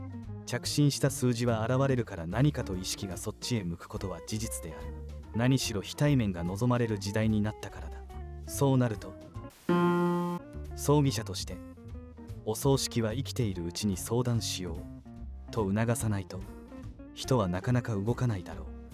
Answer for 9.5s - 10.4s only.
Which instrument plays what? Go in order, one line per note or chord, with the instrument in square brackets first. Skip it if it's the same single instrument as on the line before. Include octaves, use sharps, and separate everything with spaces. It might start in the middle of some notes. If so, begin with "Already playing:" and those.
[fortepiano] F3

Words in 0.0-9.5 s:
着信した数字は現れるから何かと意識がそっちへ向くことは事実である。何しろ非対面が望まれる時代になったからだ。そうなると